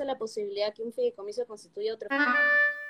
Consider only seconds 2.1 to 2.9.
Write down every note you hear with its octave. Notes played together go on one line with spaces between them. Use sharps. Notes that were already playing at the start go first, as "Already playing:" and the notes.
C#4
D4
B3
D5